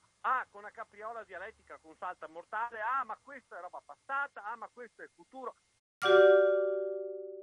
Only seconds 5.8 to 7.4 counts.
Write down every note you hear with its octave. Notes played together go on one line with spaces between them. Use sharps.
F#4 G4 D5 F#5 D6 F6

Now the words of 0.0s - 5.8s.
ah, con una capriola dialettica con salta mortale, ah, ma questa è roba passata, ah, ma questo è il futuro.